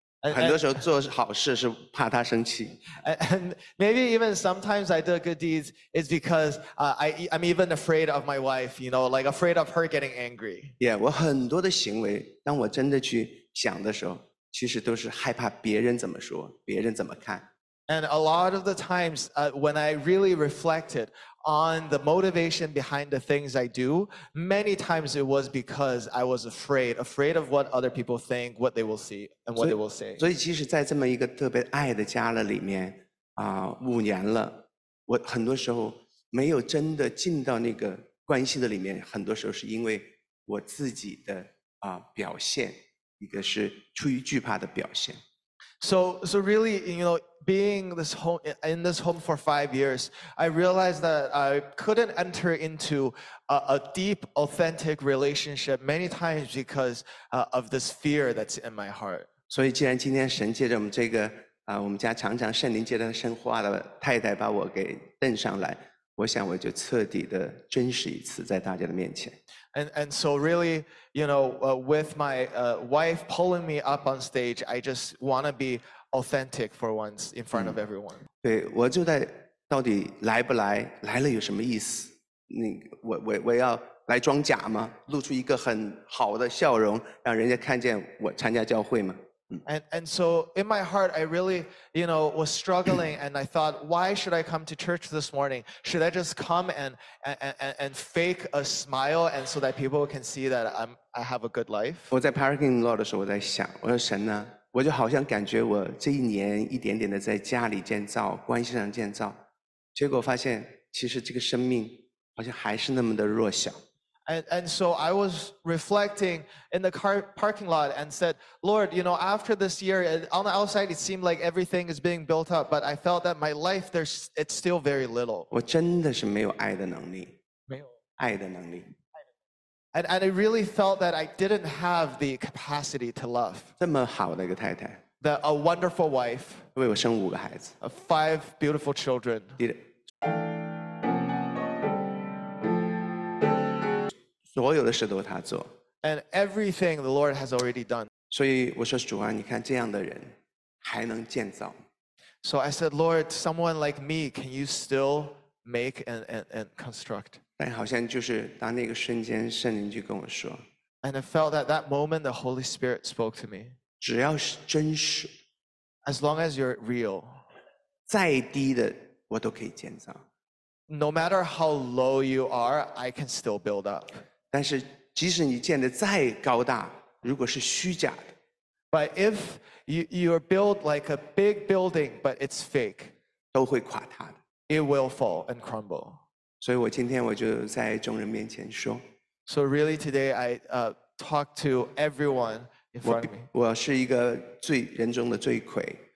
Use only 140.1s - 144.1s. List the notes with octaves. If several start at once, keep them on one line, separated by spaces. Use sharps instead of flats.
E3 A3 D4 F5 G5
C3 F3 A#3 C#4 F#5 G#5
F#5 G#5
C#5 D#5
D3 G3 C4 G4 A4
A2 F3 A3
D3 F#3 A3 C4 G4 A4
F#4 G#4